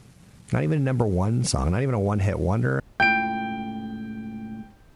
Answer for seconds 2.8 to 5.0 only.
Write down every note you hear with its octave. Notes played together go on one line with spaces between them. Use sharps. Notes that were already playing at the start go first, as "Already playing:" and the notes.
C#2 A2 G5 G6 D7